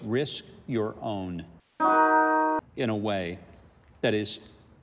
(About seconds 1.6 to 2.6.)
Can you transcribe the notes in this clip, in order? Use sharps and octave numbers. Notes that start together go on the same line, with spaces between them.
D#4 F#4 A#4 B4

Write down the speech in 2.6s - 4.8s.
in a way that is